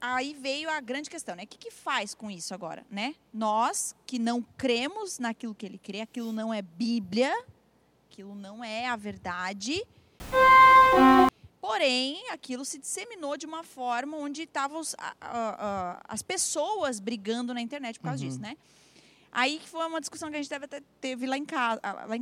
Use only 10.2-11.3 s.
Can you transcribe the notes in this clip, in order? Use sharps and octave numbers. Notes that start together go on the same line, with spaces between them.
C5
C4 F#4